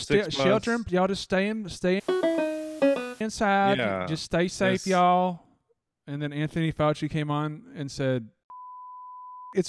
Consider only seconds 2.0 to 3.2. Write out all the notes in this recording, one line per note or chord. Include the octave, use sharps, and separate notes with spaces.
F#4
E4
D#4
C#4
B3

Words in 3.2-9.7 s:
inside. Yeah. Just stay safe, y'all. And then Anthony Fauci came on and said, "It's